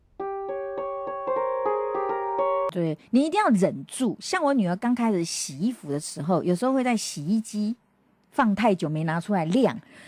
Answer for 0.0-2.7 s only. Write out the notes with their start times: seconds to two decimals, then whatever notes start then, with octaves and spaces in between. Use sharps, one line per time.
0.20 G4
0.49 C#5
0.77 C#5
1.07 C#5
1.27 C5
1.36 A#4
1.65 G#4
1.95 G4
2.09 A#4
2.38 C#5